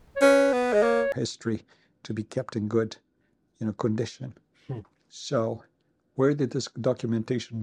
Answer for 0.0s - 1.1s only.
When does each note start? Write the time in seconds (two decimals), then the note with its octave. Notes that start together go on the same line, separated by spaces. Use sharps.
0.16 C#5
0.21 C#4 B4
0.53 B3
0.73 G#3 D#5
0.83 A#3 C#5